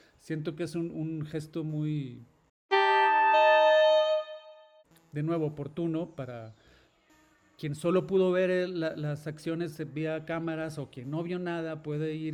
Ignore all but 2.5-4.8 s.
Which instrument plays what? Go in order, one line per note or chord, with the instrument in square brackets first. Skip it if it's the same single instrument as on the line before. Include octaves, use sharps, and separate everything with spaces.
[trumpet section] D#4 A5 [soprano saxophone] G4
[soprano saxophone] D#5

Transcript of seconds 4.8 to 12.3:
de nuevo, oportuno para quien solo pudo ver las acciones vía cámaras o quien no vio nada puede ir